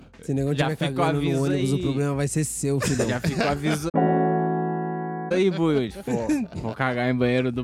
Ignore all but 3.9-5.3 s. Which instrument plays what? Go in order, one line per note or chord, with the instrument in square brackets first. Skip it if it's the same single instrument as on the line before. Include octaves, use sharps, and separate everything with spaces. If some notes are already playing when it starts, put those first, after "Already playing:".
[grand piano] E3 A3 C#4 F#4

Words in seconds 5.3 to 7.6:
aí, Buiu. Pô, vou cagar em banheiro do